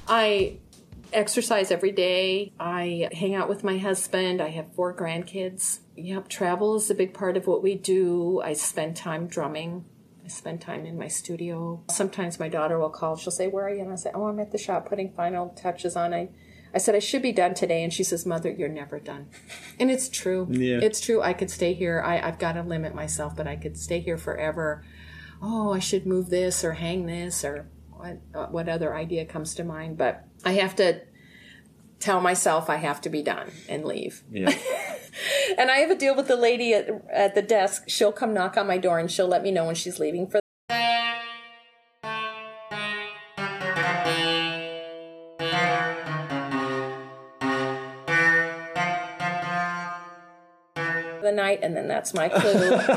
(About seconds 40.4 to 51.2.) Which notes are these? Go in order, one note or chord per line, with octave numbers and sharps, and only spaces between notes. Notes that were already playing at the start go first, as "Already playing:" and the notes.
A#3
A3
G#3
G3
F#3
E3
F3
E3
E3
F3
E3
D#3
C#3
C3
C3
E3
F3
F3
F3
E3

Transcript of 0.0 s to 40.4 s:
I exercise every day. I hang out with my husband. I have four grandkids. Yep, travel is a big part of what we do. I spend time drumming. I spend time in my studio. Sometimes my daughter will call. She'll say, "Where are you?" And I say, "Oh, I'm at the shop putting final touches on. I, I said, I should be done today. And she says, Mother, you're never done. And it's true. Yeah. It's true. I could stay here. I, I've got to limit myself, but I could stay here forever. Oh, I should move this or hang this or what, uh, what other idea comes to mind. But I have to tell myself I have to be done and leave. Yeah. And I have a deal with the lady at, at the desk. She'll come knock on my door and she'll let me know when she's leaving for